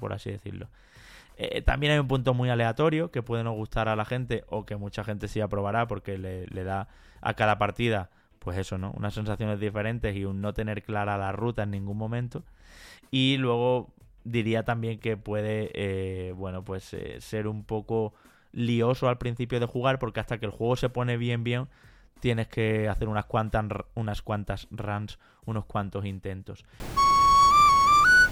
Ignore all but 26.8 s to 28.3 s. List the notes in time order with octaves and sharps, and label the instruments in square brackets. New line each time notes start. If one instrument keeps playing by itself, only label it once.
[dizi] C#6
D6
C#6
D6
F#6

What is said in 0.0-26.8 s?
Por así decirlo. Eh, también hay un punto muy aleatorio que puede no gustar a la gente o que mucha gente sí aprobará porque le, da a cada partida, pues eso, ¿no? Unas sensaciones diferentes y un no tener clara la ruta en ningún momento. Y luego diría también que puede, eh, bueno, pues ser un poco lioso al principio de jugar porque hasta que el juego se pone bien, bien, tienes que hacer unas cuantas, unas cuantas runs, unos cuantos intentos.